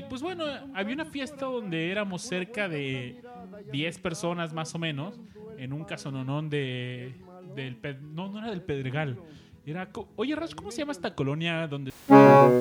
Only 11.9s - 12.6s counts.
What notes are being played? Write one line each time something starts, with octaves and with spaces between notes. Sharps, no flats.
C#3 G#3 C#4
B2
B2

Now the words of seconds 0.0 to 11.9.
pues bueno, había una fiesta donde éramos cerca de 10 personas más o menos. En un casononón de. Del, no, no era del Pedregal. Era. Oye, Rash, ¿cómo se llama esta colonia donde